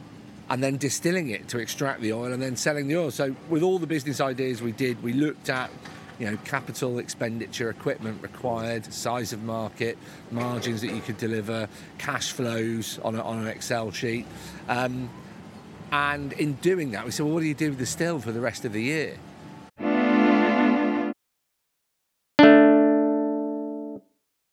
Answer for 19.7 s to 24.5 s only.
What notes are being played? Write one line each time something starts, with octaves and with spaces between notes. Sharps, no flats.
A3 B3 D4 F4
A3 D4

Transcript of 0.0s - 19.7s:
and then distilling it to extract the oil and then selling the oil. So with all the business ideas we did, we looked at you know capital expenditure, equipment required, size of market, margins that you could deliver, cash flows on, a, on an Excel sheet. Um, and in doing that, we said, well, what do you do with the still for the rest of the year?